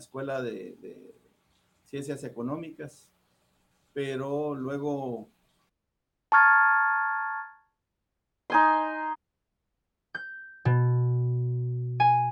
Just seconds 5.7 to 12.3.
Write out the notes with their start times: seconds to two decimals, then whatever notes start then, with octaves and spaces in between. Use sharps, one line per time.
6.32 A5 A#5 C#6 F6 G#6 A6
8.50 D#4 G#5 C6
10.15 G6
10.65 B2
12.00 G#5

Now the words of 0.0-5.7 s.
escuela de, ciencias económicas, pero luego